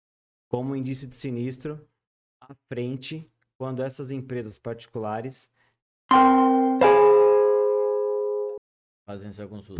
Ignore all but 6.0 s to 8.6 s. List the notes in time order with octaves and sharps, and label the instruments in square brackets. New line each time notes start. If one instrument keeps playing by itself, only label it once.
[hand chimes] C4 G5 [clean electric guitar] A#4 C6
[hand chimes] G#4 B5 [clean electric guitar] C5 F5 G#5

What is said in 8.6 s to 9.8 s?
Fazendo essa consulta.